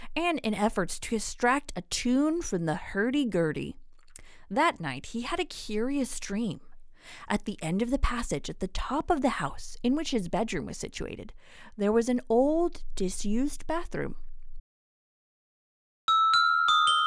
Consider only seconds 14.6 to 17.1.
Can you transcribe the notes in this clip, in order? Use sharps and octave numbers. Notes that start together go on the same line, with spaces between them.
E6
F6
D#6
G7